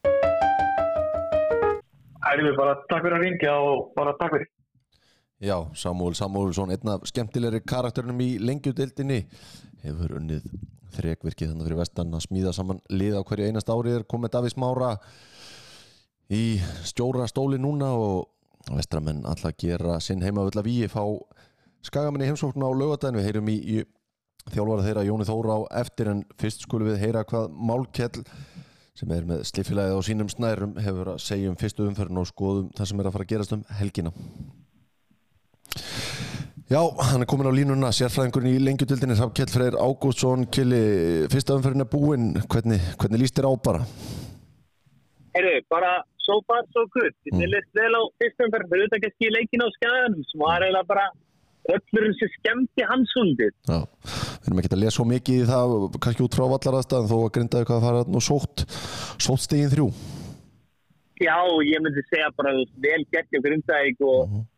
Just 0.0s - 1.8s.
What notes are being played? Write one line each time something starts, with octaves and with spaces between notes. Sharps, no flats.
C#5
E5
G5
G5
E5
D#5
E5
D#5
A#4
G#4